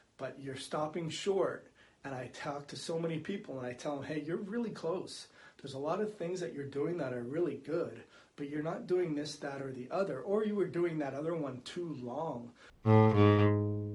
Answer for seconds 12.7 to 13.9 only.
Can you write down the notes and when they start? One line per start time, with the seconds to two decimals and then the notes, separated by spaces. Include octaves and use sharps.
12.86 A2
13.15 G#2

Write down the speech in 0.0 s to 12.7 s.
but you're stopping short. And I talk to so many people, and I tell them, hey, you're really close. There's a lot of things that you're doing that are really good, but you're not doing this, that, or the other. Or you were doing that other one too long,